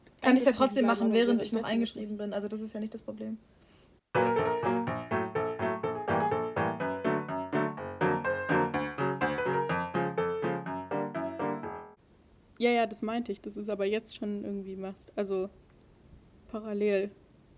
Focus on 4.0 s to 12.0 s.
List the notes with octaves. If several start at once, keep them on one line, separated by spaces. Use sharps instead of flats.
A#2 F#3 A#3 B4
A#4
A#1 A4
A#4
A#2 F#3 A#3
A#1
A2 F#3 A3
A#1 A4
A2 F#3 A3
A#1 A4
G#4
A2 E3 G3 A#3 G4
G#4
A#1 A4
A2 E3 G3 A#3
F#2 B4
D3 F#3 A3
F#2
D3 F#3 A3
F#1
F2 D3 F#3 A#3
F#1 C5
F2 D3 F#3 A#3
D2
C#3 F#3
D2 C5
B4
C#3 F#3
A#4
F2
C#3 F3 G#3
F2 A4
C#3 F3 G#3
F#2
D3 G3 A#3
F#2 E4
D3 G3 A#3
E1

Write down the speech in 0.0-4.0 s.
Kann ich es ja trotzdem machen, während ich noch eingeschrieben bin. Also das ist ja nicht das Problem.